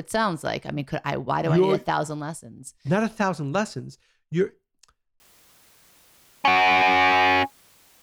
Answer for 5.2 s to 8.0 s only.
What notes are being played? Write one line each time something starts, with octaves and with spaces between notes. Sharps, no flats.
C#4 F#4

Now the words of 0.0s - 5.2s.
it sounds like. I mean, could I? Why do I need a thousand lessons? not a thousand lessons. Your